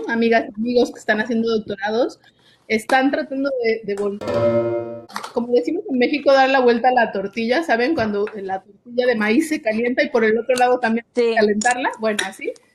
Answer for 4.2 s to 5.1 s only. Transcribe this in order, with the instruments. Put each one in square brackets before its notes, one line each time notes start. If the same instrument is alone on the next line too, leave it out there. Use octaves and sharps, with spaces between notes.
[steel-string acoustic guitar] G#2
E2
A#2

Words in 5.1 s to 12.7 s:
como decimos en México, dar la vuelta a la tortilla, ¿saben? Cuando la tortilla de maíz se calienta y por el otro lado también sí. calentarla, bueno, así.